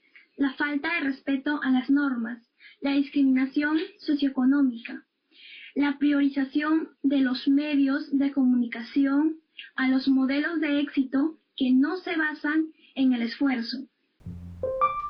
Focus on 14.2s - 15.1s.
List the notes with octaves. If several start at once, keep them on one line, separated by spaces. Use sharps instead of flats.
F2
C5
D6